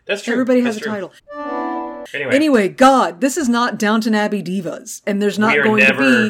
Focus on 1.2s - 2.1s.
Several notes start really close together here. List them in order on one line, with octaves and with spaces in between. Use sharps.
D5 D4 C#4 B3 E4